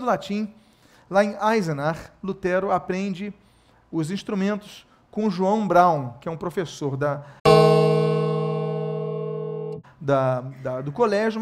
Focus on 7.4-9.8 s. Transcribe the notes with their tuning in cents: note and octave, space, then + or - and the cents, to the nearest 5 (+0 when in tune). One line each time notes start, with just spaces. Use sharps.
D#3 +15 A3 -45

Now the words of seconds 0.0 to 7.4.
do latim, lá em Eisenach, Lutero aprende os instrumentos com João Brown, que é um professor da,